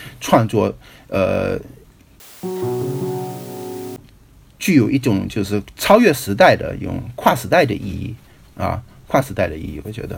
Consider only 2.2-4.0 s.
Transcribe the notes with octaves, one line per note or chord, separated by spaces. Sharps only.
F#3
B2
C#3
F#3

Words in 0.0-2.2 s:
创作，呃，